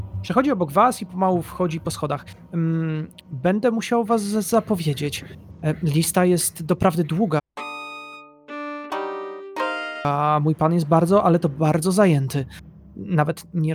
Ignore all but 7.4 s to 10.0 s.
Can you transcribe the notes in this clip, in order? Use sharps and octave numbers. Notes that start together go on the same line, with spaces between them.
D3 D#6
D4
F#3 G3 D#4 G4
D#4 A#4 C5 D#5 F5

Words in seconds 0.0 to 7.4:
Przechodzi obok was i pomału wchodzi po schodach. Mm, Będę musiał was zapowiedzieć. E, Lista jest doprawdy długa,